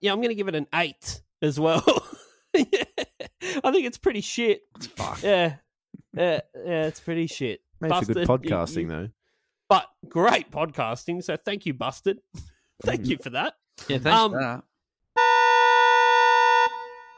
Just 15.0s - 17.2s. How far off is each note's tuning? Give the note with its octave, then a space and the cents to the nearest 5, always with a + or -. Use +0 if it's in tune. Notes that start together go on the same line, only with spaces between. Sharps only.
B4 -25 A#5 -45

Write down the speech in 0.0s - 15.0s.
Yeah. I'm going to give it an eight as well. yeah. I think it's pretty shit. Fuck. Yeah. Yeah. Yeah. It's pretty shit. Made for good Busted. podcasting, You- though. But great podcasting. So thank you, Busted. thank you for that. Yeah, thanks Um, for that.